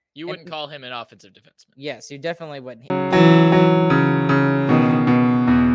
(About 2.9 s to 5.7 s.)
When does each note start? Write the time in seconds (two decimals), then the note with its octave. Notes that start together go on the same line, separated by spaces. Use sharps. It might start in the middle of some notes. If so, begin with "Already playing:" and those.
Already playing: C#3 F#3
3.13 E3 F#3
3.52 F#3
3.90 C#3
4.29 C#3
4.68 B2 D#3
5.07 B2
5.47 E2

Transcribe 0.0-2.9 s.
You wouldn't and, call him an offensive defenseman. Yes, you definitely wouldn't.